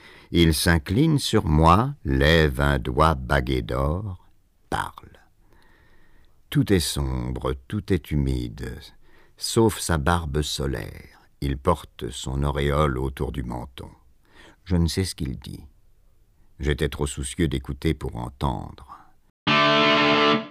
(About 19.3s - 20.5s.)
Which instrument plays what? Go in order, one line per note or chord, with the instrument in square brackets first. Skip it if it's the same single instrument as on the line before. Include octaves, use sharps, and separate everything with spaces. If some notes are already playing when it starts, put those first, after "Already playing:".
[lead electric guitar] D3 A3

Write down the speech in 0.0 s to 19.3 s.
Il s'incline sur moi, lève un doigt bagué d'or, parle. Tout est sombre, tout est humide, sauf sa barbe solaire. Il porte son auréole autour du menton. Je ne sais ce qu'il dit. J'étais trop soucieux d'écouter pour entendre.